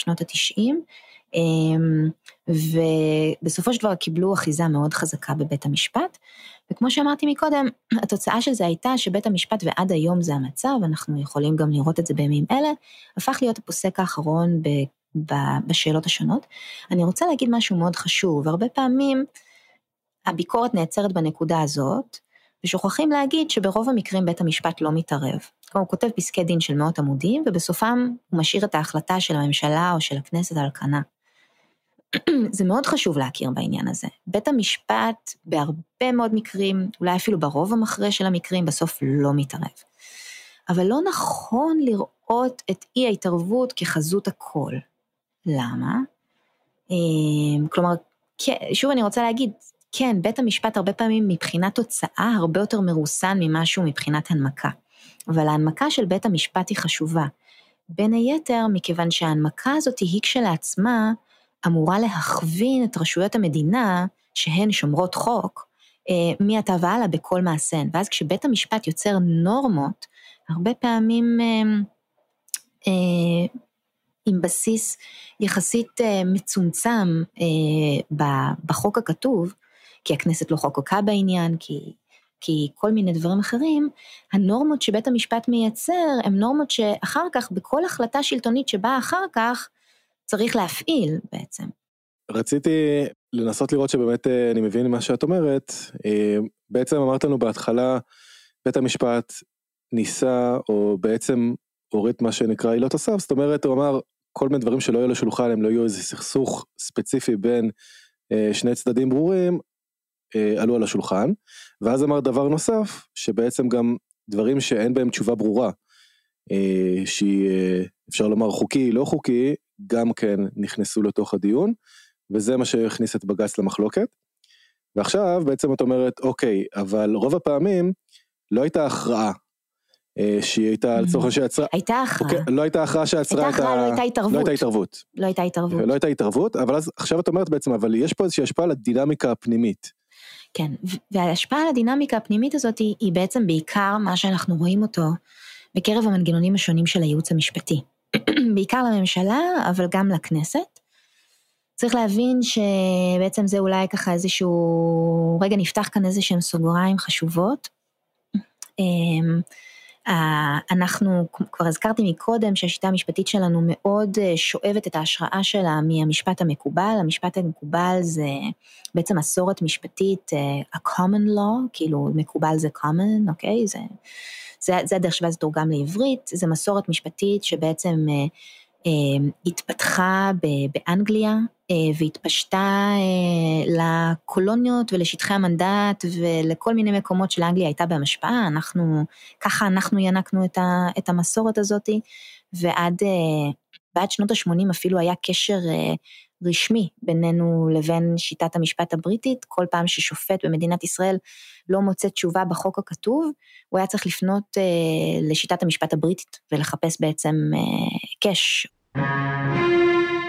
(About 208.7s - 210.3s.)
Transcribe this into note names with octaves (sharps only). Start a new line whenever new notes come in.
C#3
F4